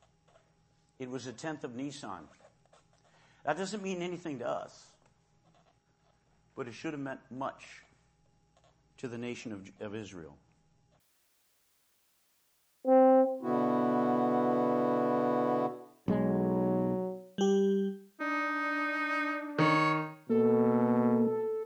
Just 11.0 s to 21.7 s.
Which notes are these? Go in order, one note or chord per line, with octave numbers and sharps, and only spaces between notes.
C4
B2 D3 B3 E4 F#4
B1 F#3 G#3
G3 G4
D4 D#4
D#3 C#5
B2 A#3 A4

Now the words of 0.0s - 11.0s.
It was the 10th of Nisan. That doesn't mean anything to us, but it should have meant much to the nation of, of Israel.